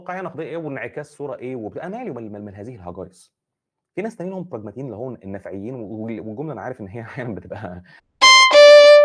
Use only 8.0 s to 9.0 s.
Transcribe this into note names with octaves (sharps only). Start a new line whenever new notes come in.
C6
D5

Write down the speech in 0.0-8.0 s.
نقدية إيه وانعكاس صورة إيه وبتاع أنا مالي من هذه الهجائص في ناس تانيين هم براجماتيين اللي هم النافعيين والجملة أنا عارف إن هي أحيانا بتبقى